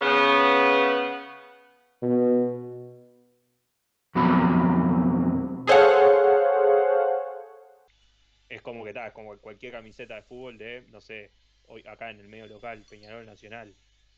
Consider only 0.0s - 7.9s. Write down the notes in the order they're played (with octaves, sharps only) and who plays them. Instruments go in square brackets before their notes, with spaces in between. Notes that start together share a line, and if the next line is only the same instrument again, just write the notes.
[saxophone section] C#3 B3
[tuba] B2
[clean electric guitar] F2 B2 F#3 C4 B5
[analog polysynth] G#4 A4 C5 C#5 F5 F#5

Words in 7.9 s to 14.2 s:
Es como que tal, es como cualquier camiseta de fútbol de, no sé, hoy acá en el medio local, Peñarol Nacional.